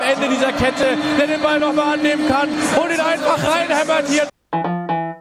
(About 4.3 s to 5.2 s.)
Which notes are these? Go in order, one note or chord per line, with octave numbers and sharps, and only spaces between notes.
E3
F3
E3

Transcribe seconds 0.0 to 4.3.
Ende dieser Kette, der den Ball nochmal annehmen kann und ihn einfach reinhämmert hier